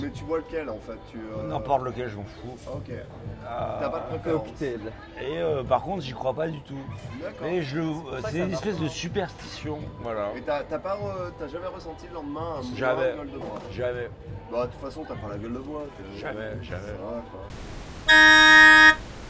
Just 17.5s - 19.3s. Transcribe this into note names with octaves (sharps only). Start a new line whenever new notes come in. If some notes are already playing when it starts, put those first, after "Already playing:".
D#4 G#6 A#6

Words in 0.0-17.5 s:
Mais tu bois lequel en fait tu, euh, N'importe lequel, je m'en fous. Ok. Euh, T'as pas de préférence. Et euh, par contre, j'y crois pas du tout. D'accord. Mais je, c'est une espèce de superstition, voilà. Mais t'as t'as pas, re- t'as jamais ressenti le lendemain un Jamais. gueule de bois Jamais, Bah de toute façon t'as pas la gueule de bois. t'es- Jamais, jamais. Quoi.